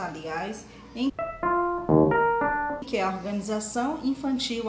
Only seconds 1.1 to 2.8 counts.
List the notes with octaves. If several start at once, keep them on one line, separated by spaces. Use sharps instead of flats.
E5
F4
D#2
A#4
D4